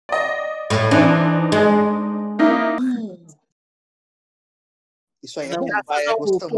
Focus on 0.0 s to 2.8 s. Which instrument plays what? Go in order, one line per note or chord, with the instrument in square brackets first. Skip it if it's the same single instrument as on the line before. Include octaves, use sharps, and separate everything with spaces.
[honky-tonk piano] D5 D#5
[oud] A2
[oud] E3 [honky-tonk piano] D4 D#4 C5
[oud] G#3
[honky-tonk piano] A#3 D#4 E4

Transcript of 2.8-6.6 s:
Hum. Isso aí é Não. Graças vai, ao gostamos.